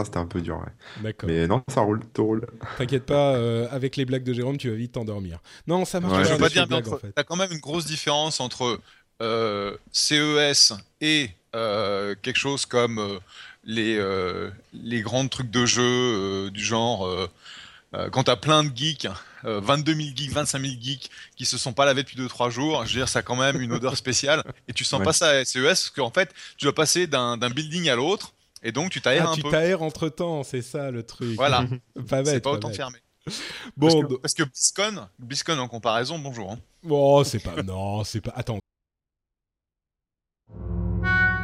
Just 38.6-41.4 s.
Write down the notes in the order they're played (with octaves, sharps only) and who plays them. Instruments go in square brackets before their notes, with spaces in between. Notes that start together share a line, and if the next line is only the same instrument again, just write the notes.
[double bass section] B1 F2 G#2
[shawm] F#4